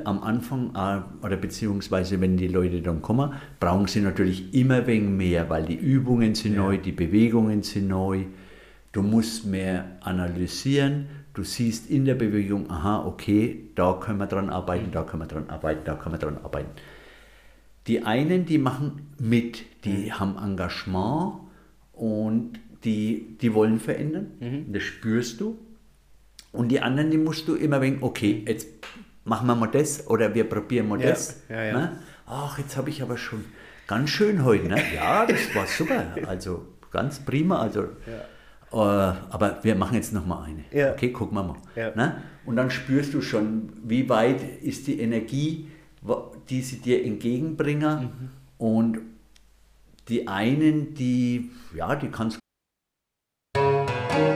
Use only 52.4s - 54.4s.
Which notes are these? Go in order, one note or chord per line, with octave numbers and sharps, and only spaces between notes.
C#3
B2
D#3 C#4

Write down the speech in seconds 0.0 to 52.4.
am Anfang, äh, oder beziehungsweise wenn die Leute dann kommen, brauchen sie natürlich immer wegen mehr, weil die Übungen sind Ja. neu, die Bewegungen sind neu. Du musst mehr analysieren. Du siehst in der Bewegung, aha, okay, da können wir dran arbeiten, da können wir dran arbeiten, da können wir dran arbeiten. Die einen, die machen mit, die haben Engagement und die, die wollen verändern. Das spürst du. Und die anderen, die musst du immer wegen, okay, jetzt machen wir mal das oder wir probieren mal Ja, das. ja, ja. Ne? Ach, jetzt habe ich aber schon ganz schön heute. Ne? Ja, das war super. Also ganz prima. Also, äh, aber wir machen jetzt noch mal eine. Okay, gucken wir mal. Ne? Und dann spürst du schon, wie weit ist die Energie, die sie dir entgegenbringen. Mhm. Und die einen, die, ja, die kannst